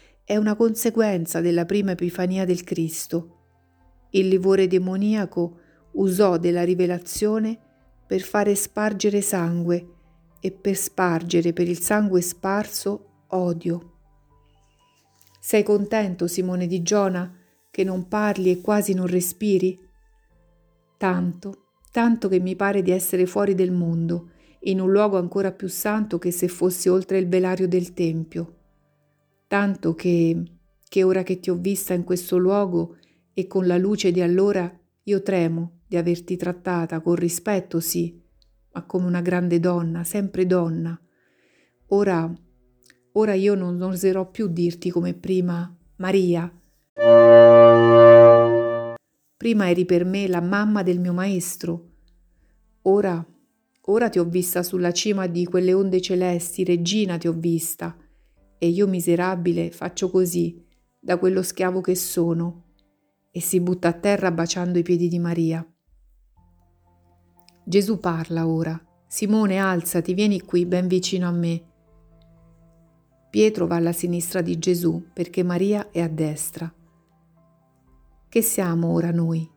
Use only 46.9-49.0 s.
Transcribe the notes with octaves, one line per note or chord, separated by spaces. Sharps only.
A#2 D5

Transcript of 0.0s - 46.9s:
è una conseguenza della prima epifania del Cristo. Il livore demoniaco usò della rivelazione per fare spargere sangue e per spargere per il sangue sparso odio. Sei contento, Simone di Giona, che non parli e quasi non respiri? Tanto, tanto che mi pare di essere fuori del mondo, in un luogo ancora più santo che se fossi oltre il velario del Tempio. Tanto che, che ora che ti ho vista in questo luogo e con la luce di allora, io tremo di averti trattata con rispetto, sì, ma come una grande donna, sempre donna. Ora, ora io non oserò più dirti come prima, Maria.